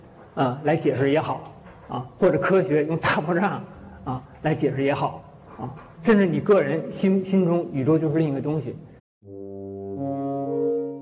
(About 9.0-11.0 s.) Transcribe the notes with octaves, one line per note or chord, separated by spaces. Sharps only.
G2
C#3
A#4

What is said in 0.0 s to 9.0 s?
啊来解释也好啊，或者科学用大爆炸啊来解释也好啊，甚至你个人心心中宇宙就是另一个东西。